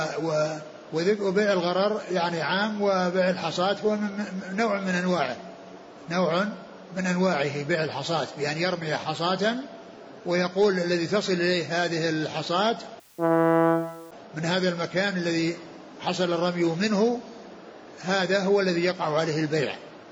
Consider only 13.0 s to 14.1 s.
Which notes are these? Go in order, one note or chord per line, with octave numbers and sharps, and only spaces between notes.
E3